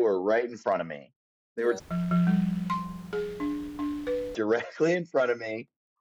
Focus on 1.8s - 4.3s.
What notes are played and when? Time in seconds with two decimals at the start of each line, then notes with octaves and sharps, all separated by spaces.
1.91 F3
2.11 F3
2.27 G3
2.70 C6
3.13 G#4
3.40 D4
3.79 D4
4.07 B4